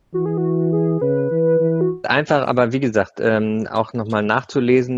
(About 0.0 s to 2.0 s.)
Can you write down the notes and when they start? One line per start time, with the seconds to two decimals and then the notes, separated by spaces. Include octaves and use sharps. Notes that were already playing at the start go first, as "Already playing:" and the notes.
0.14 E3 F#4
0.26 G#4
0.37 F#4
0.73 G#4
1.02 C#3 B4
1.31 E3
1.60 E3
1.81 F#4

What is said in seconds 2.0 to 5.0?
einfach, aber wie gesagt, ähm, auch nochmal nachzulesen